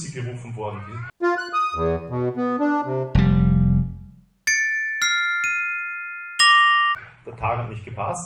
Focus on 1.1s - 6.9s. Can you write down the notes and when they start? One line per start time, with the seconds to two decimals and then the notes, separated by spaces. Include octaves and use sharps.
1.22 F4
1.37 F#6
1.53 D#6
1.75 E2
2.10 B2
2.37 B3
2.60 D4
2.85 C3
3.15 F1 G3
4.47 A6 C#7 D7
5.02 F6 C7
5.44 D#7
6.39 D6 A#6 F7 G7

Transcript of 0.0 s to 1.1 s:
sie gerufen worden.